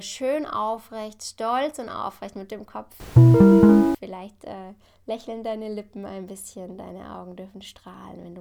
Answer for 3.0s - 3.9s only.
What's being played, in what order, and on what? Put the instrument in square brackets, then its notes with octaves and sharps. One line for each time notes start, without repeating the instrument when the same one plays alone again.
[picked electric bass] B2 [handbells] E4
[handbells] A#4
[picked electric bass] G3
[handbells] E4
[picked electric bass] G#3
[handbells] C#4